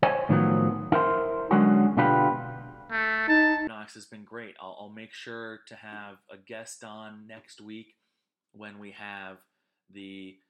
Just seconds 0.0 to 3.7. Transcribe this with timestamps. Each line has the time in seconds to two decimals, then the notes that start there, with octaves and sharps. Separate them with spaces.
0.03 C5 C#5 G#5
0.29 A2 D#3 F3 F#3 B3
0.92 E4 A#4 C5 C6
1.51 D3 F#3 G#3 C#4 F#4 G#4
1.97 B2 D3 F4 G4 B4
2.91 A3
3.28 D#4 A5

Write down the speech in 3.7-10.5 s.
Knocks has been great. I'll, I'll, make sure to have a guest on next week when we have the